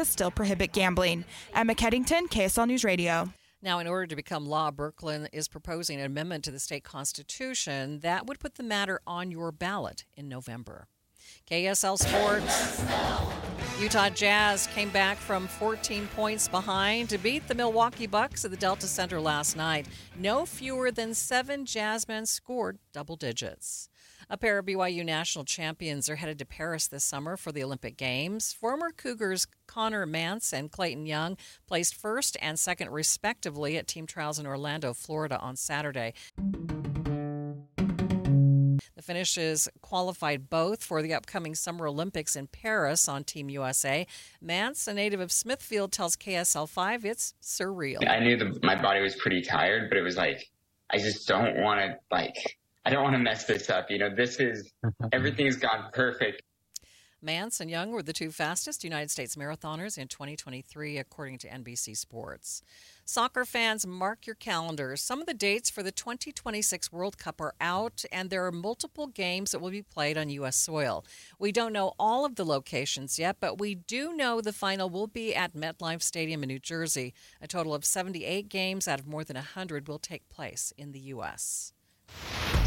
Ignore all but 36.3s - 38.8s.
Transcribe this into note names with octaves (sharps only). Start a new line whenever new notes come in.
G3
E3
D#3
D3
D#3
D3
F#3
F3
F#3
F#3
C#3